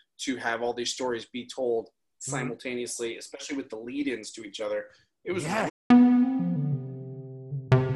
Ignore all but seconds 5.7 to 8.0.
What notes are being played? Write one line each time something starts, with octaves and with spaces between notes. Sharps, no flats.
B3
C4
F3
D3
C3
D3
C3
C3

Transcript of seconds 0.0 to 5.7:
to have all these stories be told Mm-hmm. simultaneously, especially with the lead-ins to each other. It was Yes.